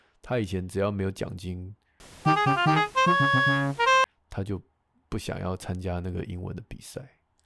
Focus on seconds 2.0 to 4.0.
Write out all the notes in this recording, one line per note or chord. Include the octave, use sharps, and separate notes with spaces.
D#3 G4
G#4
C#3 G4
F4
D#3 G4
G#4
C5
F3 C#5
C#3
C3
C#3
A#4
C5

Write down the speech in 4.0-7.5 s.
她就不想要参加那个英文的比赛，